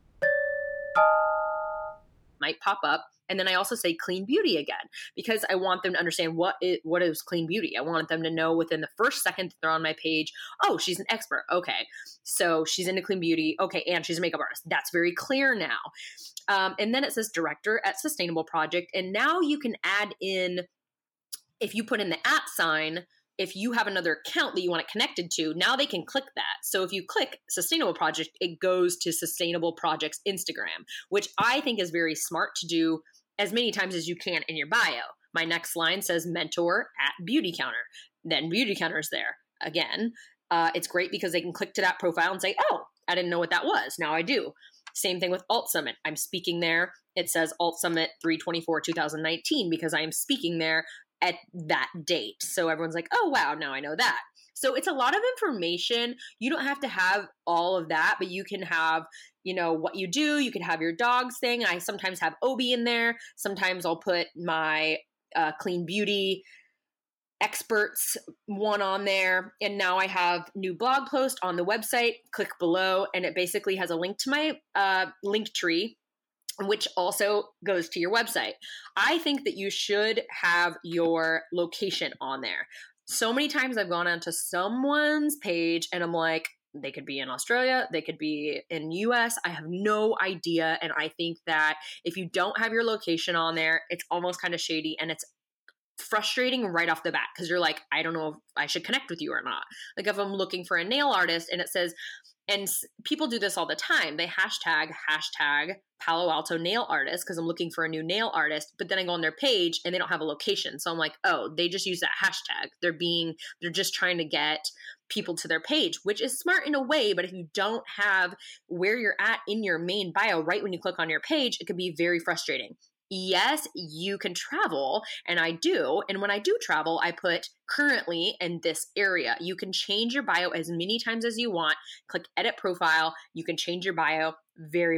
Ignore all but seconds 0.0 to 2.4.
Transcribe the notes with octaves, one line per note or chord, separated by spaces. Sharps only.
C#5 D5 A6
D#5 G#5 A5 D#6 F6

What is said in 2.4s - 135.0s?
might pop up. And then I also say clean beauty again because I want them to understand what is, what is clean beauty. I want them to know within the first second that they're on my page, oh, she's an expert. Okay. So she's into clean beauty. Okay. And she's a makeup artist. That's very clear now. Um, and then it says director at Sustainable Project. And now you can add in, if you put in the at sign, if you have another account that you want it connected to, now they can click that. So if you click Sustainable Project, it goes to Sustainable Project's Instagram, which I think is very smart to do as many times as you can in your bio. My next line says mentor at Beautycounter. Then Beautycounter is there again. Uh, it's great because they can click to that profile and say, oh, I didn't know what that was. Now I do. Same thing with Alt Summit. I'm speaking there. It says Alt Summit 324 2019 because I am speaking there at that date. So everyone's like, oh, wow, now I know that. So it's a lot of information. You don't have to have all of that, but you can have, you know, what you do. You can have your dog's thing. I sometimes have Obi in there. Sometimes I'll put my uh, clean beauty experts one on there and now i have new blog post on the website click below and it basically has a link to my uh, Linktree which also goes to your website. I think that you should have your location on there. So many times I've gone onto someone's page and I'm like, they could be in Australia, they could be in US. I have no idea and I think that if you don't have your location on there, it's almost kind of shady and it's frustrating right off the bat because you're like, I don't know if I should connect with you or not. Like if I'm looking for a nail artist and it says and people do this all the time. They hashtag hashtag Palo Alto nail artist because I'm looking for a new nail artist, but then I go on their page and they don't have a location. So I'm like, oh, they just use that hashtag. They're being, they're just trying to get people to their page, which is smart in a way. But if you don't have where you're at in your main bio right when you click on your page, it could be very frustrating yes, you can travel, and I do. And when I do travel, I put currently in this area. You can change your bio as many times as you want. Click edit profile. You can change your bio. Very,